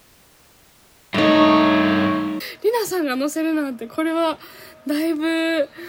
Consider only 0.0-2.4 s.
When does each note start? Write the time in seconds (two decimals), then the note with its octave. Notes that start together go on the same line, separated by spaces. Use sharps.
1.14 G2 A3 D#4 C#5